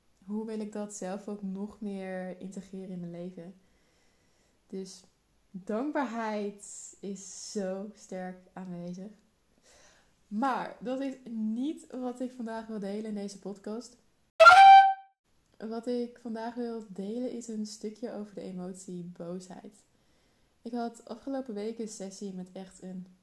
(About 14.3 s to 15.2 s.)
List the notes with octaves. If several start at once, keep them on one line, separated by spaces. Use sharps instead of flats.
E5
F6
F#5
G5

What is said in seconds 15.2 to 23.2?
Wat ik vandaag wil delen is een stukje over de emotie boosheid. Ik had afgelopen week een sessie met echt een